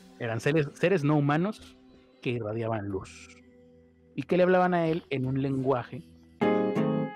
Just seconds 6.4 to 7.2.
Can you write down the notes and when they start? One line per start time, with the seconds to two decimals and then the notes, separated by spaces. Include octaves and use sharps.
6.41 A#2 G3 C4 D#4 G#4
6.75 G#2 D#3 F#3 A3 C4